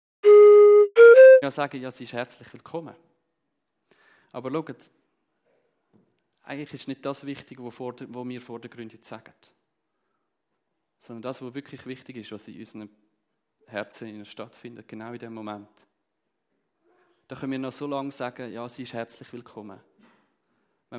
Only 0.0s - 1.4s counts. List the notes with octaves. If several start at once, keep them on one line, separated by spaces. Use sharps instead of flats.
G#4
A#4
C5